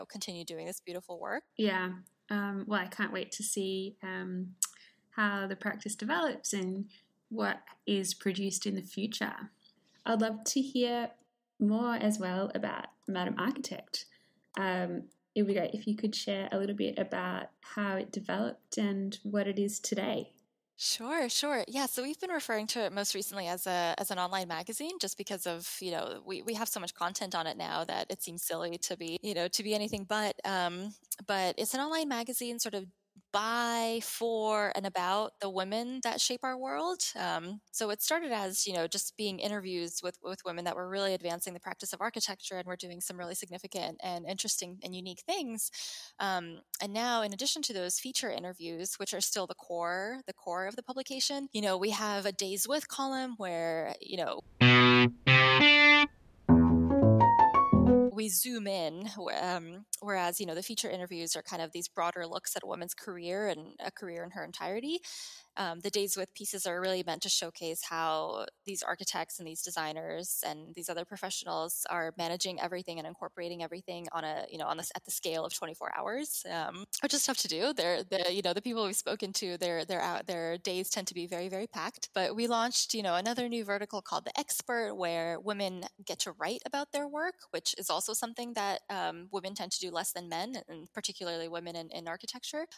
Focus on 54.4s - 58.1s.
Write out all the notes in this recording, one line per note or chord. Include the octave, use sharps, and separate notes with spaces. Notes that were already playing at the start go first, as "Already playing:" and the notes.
B2
C3
D4
E2
E2
C#4
A2
A#5
A5
C#6
E1
B3